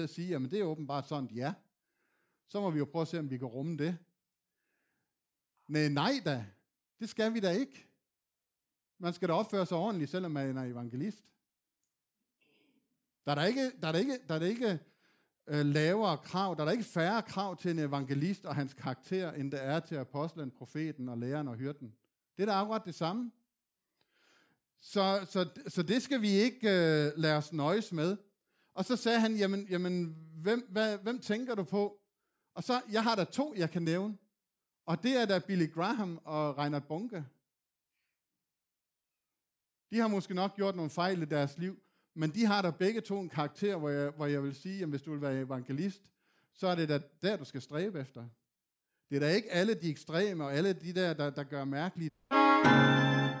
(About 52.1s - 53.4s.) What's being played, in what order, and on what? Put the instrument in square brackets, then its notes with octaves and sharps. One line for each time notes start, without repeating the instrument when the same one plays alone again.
[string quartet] C#4 D#4 G#4
[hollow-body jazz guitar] C#2 A#2 C#3 [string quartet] C4 A5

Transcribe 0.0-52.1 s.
at sige, jamen det er åbenbart sådan, ja. Så må vi jo prøve at se, om vi kan rumme det. Nej, nej da. Det skal vi da ikke. Man skal da opføre sig ordentligt, selvom man er evangelist. Der er der ikke, der er der ikke, der er der ikke øh, lavere krav, der er der ikke færre krav til en evangelist og hans karakter, end der er til apostlen, profeten og læreren og hyrden. Det er da akkurat det samme. Så, så, så det skal vi ikke øh, lade os nøjes med. Og så sagde han, jamen, jamen hvem, hvad, hvem tænker du på? Og så, jeg har der to, jeg kan nævne. Og det er da Billy Graham og Reinhard Bunke. De har måske nok gjort nogle fejl i deres liv, men de har der begge to en karakter, hvor jeg, hvor jeg vil sige, at hvis du vil være evangelist, så er det da der, du skal stræbe efter. Det er da ikke alle de ekstreme og alle de der, der, der gør mærkelige